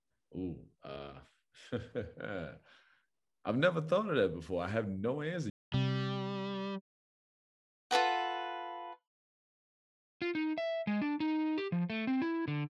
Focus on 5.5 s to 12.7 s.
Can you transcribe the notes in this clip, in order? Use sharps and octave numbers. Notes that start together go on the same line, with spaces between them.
C3 G3
F4 A4 B4 F#5
F4
D#4
E5
G#3
D4
D#4
G4
F3
A3
C4
E4
D3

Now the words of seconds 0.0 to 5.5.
Ooh, uh, I've never thought of that before. I have no answer.